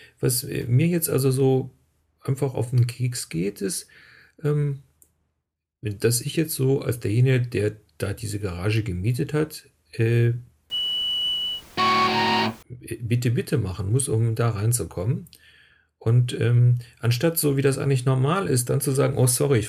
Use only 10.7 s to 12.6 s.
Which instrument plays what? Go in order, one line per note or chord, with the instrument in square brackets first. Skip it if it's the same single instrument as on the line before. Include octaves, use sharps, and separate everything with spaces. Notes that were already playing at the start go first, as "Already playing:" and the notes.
[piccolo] F#7
[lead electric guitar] A2 F#4 [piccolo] C#6
[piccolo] A#5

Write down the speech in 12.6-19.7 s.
bitte, bitte machen muss, um da reinzukommen. Und ähm, anstatt so wie das eigentlich normal ist, dann zu sagen, oh sorry, ich